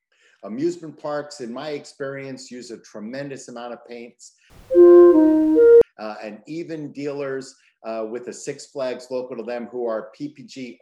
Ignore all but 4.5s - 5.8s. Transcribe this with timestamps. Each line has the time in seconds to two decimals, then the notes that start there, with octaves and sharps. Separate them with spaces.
4.71 F4 C5
5.13 D#4
5.55 A#4